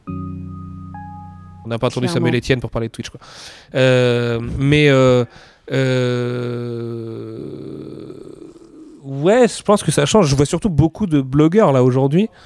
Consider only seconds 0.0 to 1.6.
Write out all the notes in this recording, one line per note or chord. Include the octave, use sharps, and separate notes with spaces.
F#2 D#3 F#3 C#4 D#6
G#5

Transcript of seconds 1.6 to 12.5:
On n'a pas Clairement. Samuel Etienne pour parler de Twitch. Quoi. Mais ouais, je pense que ça change. Je vois surtout beaucoup de blogueurs là aujourd'hui